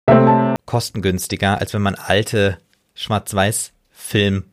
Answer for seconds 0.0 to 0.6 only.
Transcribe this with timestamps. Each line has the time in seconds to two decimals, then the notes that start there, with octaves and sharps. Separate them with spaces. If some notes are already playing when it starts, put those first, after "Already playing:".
0.08 C3 A3 C4 E5
0.27 A5